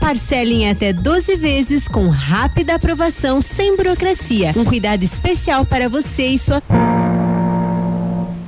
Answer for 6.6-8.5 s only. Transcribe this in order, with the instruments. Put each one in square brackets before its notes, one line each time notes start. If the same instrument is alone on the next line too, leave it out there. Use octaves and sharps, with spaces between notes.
[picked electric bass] A2 F3 A#3